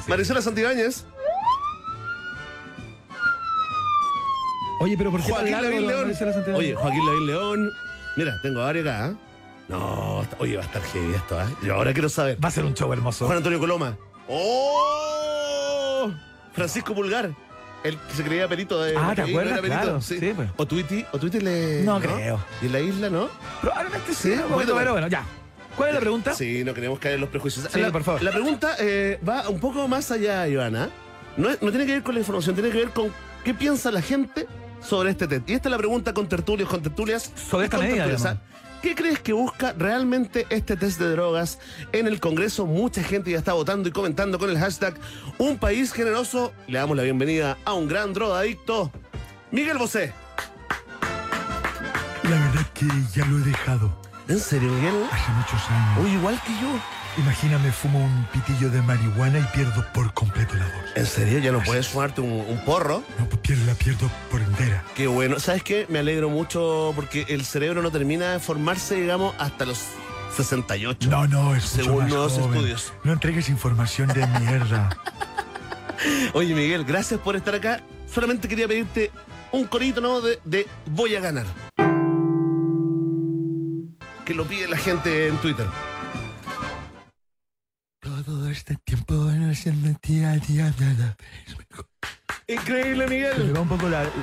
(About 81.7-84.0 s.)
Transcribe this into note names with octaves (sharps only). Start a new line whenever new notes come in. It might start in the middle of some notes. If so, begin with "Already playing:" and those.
D3 E3 G4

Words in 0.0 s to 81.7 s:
si. Marisela Santibáñez. Oye, pero ¿por qué Joaquín Lavín León. Oye, Joaquín Lavín León. Mira, tengo varios acá. ¿ah? No, oye, va a estar heavy esto, ¿ah? Yo ahora quiero saber. Va a ser un show hermoso. Juan Antonio Coloma. ¡Oh! Francisco Pulgar. El que se creía perito de. Ah, ¿te acuerdas? era perito, Claro, Sí. sí, pues. O Tweety, o Tweety le. No creo. Y en la isla, ¿no? Probablemente sí, Sí, poquito pero bueno, ya. ¿Cuál es la pregunta? Sí, no queremos caer en los prejuicios. Sí, la, por favor. La pregunta eh, va un poco más allá, Ivana. No, es- no tiene que ver con la información, tiene que ver con qué piensa la gente sobre este test. Y esta es la pregunta con tertulios, con tertulias. Sobre esta medida. ¿Qué crees que busca realmente este test de drogas en el Congreso? Mucha gente ya está votando y comentando con el hashtag Un País Generoso. Le damos la bienvenida a un gran drogadicto, Miguel Bosé. La verdad que ya lo he dejado ¿En serio, Miguel? hace muchos años. Uy, igual que yo. Imagíname, fumo un pitillo de marihuana y pierdo por completo la voz. ¿En serio? ¿Ya no puedes fumarte un, un porro? No, pues pierdo, la pierdo por entera. Qué bueno. ¿Sabes qué? Me alegro mucho porque el cerebro no termina de formarse, digamos, hasta los 68. No, no, es mucho Según más nuevos joven. estudios. No entregues información de mierda. Oye, Miguel, gracias por estar acá. Solamente quería pedirte un corito, ¿no? De, de voy a ganar.